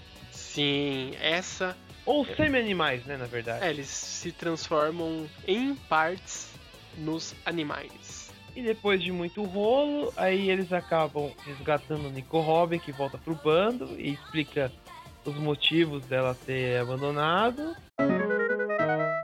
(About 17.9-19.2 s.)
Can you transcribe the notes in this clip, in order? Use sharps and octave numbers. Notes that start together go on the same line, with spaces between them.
C#3 C#4 E5
F#3 D#5
G#3 C#5
B4
A#4
G#3 B4
B4
D#5
D#3 D#4 E5
F#5
E5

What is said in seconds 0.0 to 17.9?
Sim, essa Ou semi-animais, né, na verdade. É, eles se transformam em partes nos animais. E depois de muito rolo, aí eles acabam resgatando o Nico Robin, que volta pro bando e explica os motivos dela ter abandonado.